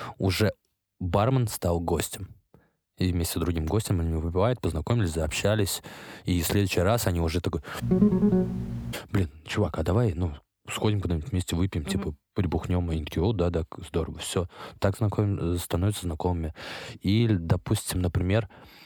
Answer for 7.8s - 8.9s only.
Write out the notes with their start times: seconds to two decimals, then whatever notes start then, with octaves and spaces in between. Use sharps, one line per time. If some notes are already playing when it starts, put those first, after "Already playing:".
Already playing: B1 A#2
7.91 F#3
8.01 G#3
8.12 F#3
8.22 G#3
8.32 F#3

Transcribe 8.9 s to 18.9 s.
блин, чувак, а давай, ну, сходим куда-нибудь вместе выпьем, Мгм. типа, прибухнем. И такие, о, да, да, здорово, все. Так знаком... становятся знакомыми. Или, допустим, например,